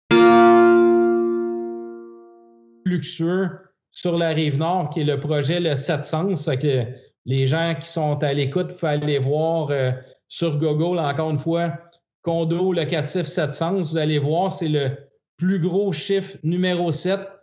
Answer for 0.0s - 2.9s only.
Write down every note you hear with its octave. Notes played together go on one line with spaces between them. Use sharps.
A#3 F4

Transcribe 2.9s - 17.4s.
luxueux sur la rive nord, qui est le projet Le 700. Que les gens qui sont à l'écoute, il faut aller voir euh, sur Google, encore une fois, condo locatif 700, vous allez voir, c'est le plus gros chiffre numéro 7